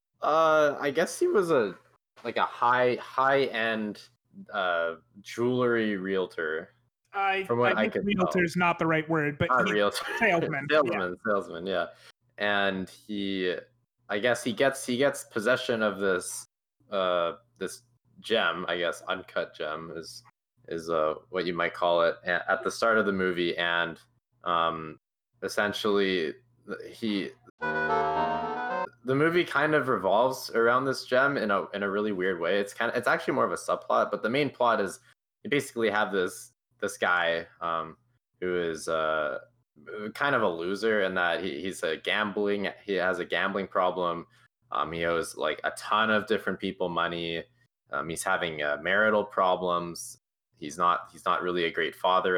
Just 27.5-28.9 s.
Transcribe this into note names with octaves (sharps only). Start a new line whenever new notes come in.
D#2 B4
B4
A#3 A4
E2 D#4
D#4
B3 A4
B4
F#3 C5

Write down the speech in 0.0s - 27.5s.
uh, I guess he was a like a high high end uh jewelry realtor. I, From what I, I think realtor is not the right word, but not realtor. salesman, salesman, yeah. salesman, yeah. And he, I guess he gets he gets possession of this uh this gem, I guess, uncut gem is is uh, what you might call it at the start of the movie, and um, essentially he